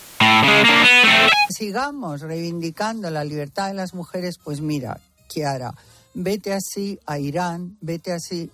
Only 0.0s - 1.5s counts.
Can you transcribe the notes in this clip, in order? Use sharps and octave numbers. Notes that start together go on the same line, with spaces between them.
A2
C#3 G#3
D3 A#3
B3
A3 C4
E5 G#5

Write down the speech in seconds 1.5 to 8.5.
sigamos reivindicando la libertad de las mujeres, pues mira, Kiara, vete así a Irán, vete así